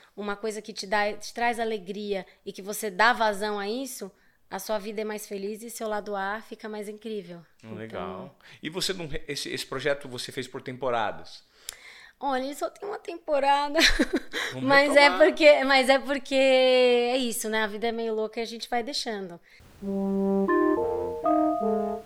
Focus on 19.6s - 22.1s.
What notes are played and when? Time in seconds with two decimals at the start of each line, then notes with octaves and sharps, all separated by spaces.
19.82 G3
20.47 D#4 F4 G4 C6 A6
20.77 F2 A#4 D#5 A5
21.24 D#4 E5 F5 D#6
21.61 G#3 A4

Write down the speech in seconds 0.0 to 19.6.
uma coisa que te, dá, te traz alegria e que você dá vazão a isso, a sua vida é mais feliz e seu lado A fica mais incrível. Hum, legal. Então... E você não, esse, esse projeto você fez por temporadas? Olha, ele só tem uma temporada. mas é porque, mas é porque é isso, né? A vida é meio louca e a gente vai deixando.